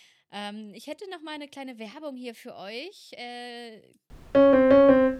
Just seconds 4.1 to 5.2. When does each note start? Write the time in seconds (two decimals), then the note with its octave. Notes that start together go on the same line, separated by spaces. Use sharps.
4.35 C#4
4.53 C4
4.71 C#4
4.89 C4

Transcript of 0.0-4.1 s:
Ähm, ich hätte noch mal eine kleine Werbung hier für euch. Äh,